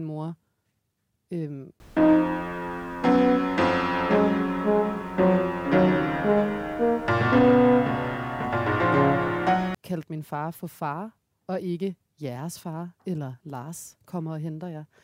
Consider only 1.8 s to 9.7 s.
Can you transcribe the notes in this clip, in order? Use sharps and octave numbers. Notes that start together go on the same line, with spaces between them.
F2 F3 D#4
F#2 F#3 B3
F2 F3
F#2 F#3 G#3
G#3
F2 F3 F#3
C#3
D#2 D#3 F#3
G#3
A#3
A#2
B2
C#2 C#3 B3
B2
B2
A#2
G#2 G#3
F3 F4
C#3 F3 F4
F#3 F#4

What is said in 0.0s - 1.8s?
mor øhm,